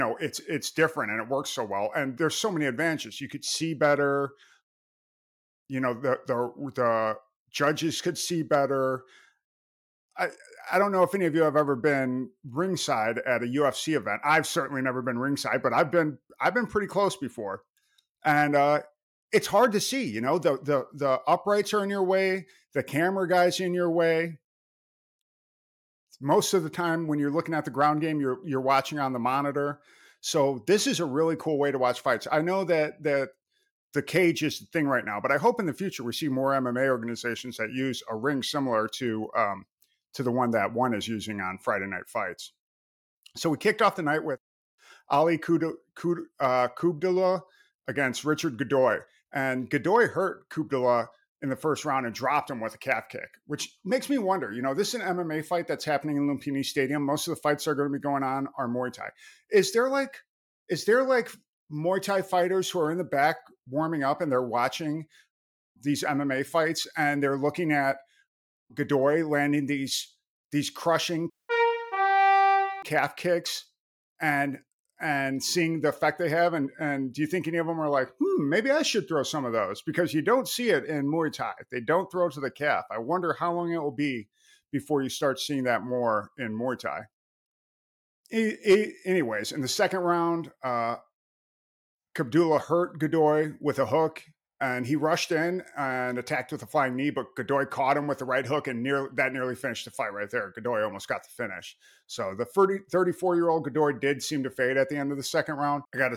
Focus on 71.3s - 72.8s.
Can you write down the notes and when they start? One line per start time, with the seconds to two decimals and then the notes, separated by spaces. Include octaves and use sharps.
71.50 A#4
71.93 G4